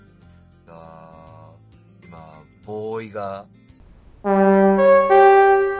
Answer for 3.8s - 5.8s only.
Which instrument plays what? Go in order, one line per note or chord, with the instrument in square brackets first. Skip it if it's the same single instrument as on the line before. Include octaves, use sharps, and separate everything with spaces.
[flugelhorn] G3
C#5
G4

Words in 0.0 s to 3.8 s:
まあ今、ボーイが